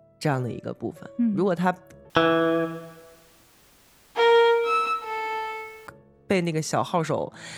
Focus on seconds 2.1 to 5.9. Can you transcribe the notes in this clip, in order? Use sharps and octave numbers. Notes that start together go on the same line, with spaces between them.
E3
A#4
E6
A4